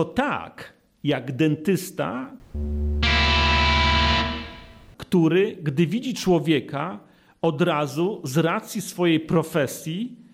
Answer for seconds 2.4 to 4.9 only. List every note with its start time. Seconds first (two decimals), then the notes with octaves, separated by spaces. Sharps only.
2.54 D2
3.03 A#3 E4